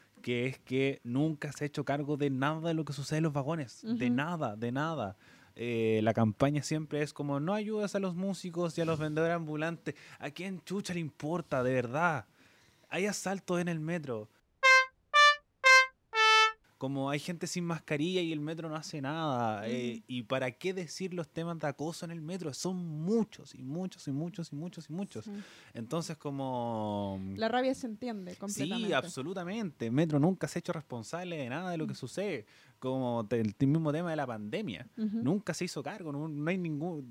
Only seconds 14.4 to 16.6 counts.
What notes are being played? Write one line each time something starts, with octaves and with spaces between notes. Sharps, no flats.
C5
D5
C5
A4